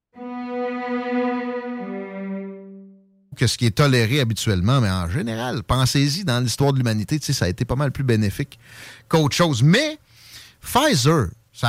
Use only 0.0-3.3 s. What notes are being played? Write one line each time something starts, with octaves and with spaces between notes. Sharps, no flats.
B3
G3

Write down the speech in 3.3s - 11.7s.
que ce qui est toléré habituellement, mais en général, pensez-y, dans l'histoire de l'humanité, ça a été pas mal plus bénéfique qu'autre chose. Mais Pfizer, ça